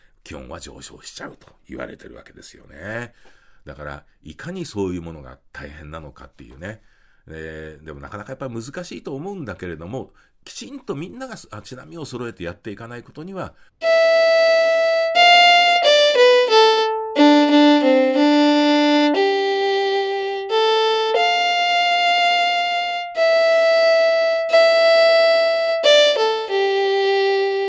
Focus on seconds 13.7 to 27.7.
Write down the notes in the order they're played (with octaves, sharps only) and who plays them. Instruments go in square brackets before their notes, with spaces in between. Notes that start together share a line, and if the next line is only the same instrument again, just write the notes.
[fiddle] E5
F5
D5
B4
A4
D4
D4
C4
D4
G4
A4
F5
E5
E5
D5
A4
G4